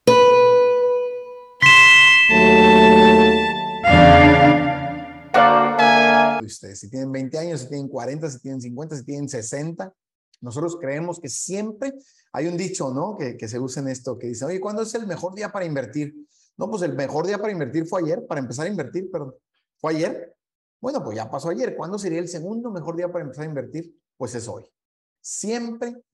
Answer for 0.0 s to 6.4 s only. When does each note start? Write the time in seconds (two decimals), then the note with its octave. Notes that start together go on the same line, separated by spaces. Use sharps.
0.07 B4
1.62 C6 B6 E7
2.31 D#2 F#3 A3 A5
3.88 E2 C#3 D4 F5
5.34 D3 A#3 F#4 C5 D5 F5 F#5 D6
5.79 D3 A#3 E5 G#5